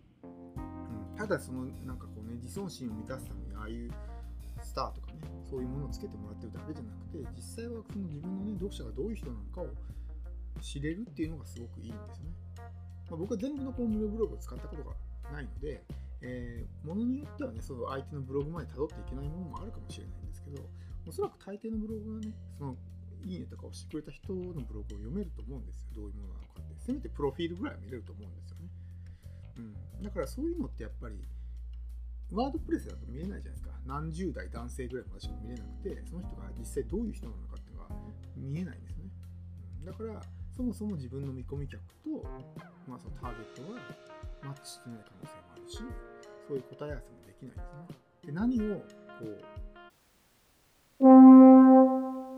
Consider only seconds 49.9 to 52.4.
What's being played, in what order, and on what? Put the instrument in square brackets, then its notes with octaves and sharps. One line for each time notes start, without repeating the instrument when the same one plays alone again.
[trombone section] C4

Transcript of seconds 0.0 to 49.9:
うん、ただそのなんかこうね自尊心を満たすためにああいうスターとかねそういうものをつけてもらってるだけじゃなくて実際はその自分のね読者がどういう人なのかを知れるっていうのがすごくいいんですよね、まあ、僕は全部のこの無料ブログを使ったことがないので、えー、ものによってはねその相手のブログまで辿っていけないものもあるかもしれないんですけどおそらく大抵のブログがねそのいいねとかをしてくれた人のブログを読めると思うんですよ。どういうものなのかって。せめてプロフィールぐらいは見れると思うんですよね、うん、だからそういうのってやっぱりワードプレスだと見えないじゃないですか。何十代男性ぐらいまでしか見れなくてその人が実際どういう人なのかっていうのが見えないんですよね、うん、だからそもそも自分の見込み客と、まあ、そのターゲットがマッチしてない可能性もあるしそういう答え合わせもできないんですね。で何をこう